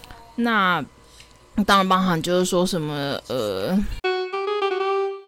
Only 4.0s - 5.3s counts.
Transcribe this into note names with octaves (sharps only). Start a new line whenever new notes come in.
F#4
G4
G#4
G4
F#4
G4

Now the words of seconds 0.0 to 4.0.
那当然包含就是说什么呃。